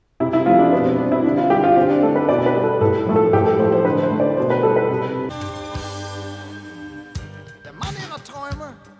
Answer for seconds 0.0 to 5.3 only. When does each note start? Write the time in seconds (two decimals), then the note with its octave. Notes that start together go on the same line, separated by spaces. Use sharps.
0.20 C3 E4
0.33 E4
0.46 F3 A3 F4
0.59 D4
0.72 B2 B3
0.85 C4
0.98 G3 D4
1.12 E4
1.24 D3 D4
1.37 F4
1.50 G3 G4
1.63 F4
1.76 D3 C4
1.90 D4
2.03 A3 A4
2.16 B4
2.29 B2 D5
2.46 B4
2.55 G3
2.63 A4
2.81 A2 A4
3.06 F3 A3
3.16 A4
3.33 A2 G4
3.46 A4
3.59 F3 A3 C5
3.72 C5
3.85 D3 B4
4.03 C5
4.11 A3
4.20 D5
4.37 B2 C5
4.50 B4
4.63 G3 A4
4.76 B4
4.89 C3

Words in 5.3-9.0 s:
Träume